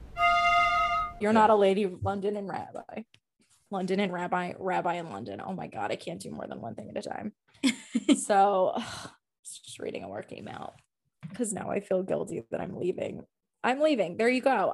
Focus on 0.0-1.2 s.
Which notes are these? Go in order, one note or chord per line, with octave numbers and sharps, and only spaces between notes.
F5 D#6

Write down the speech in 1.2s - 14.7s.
you're not a lady London and rabbi. London and rabbi, rabbi in London. Oh my God, I can't do more than one thing at a time. so just reading a work email because now I feel guilty that I'm leaving. I'm leaving. There you go.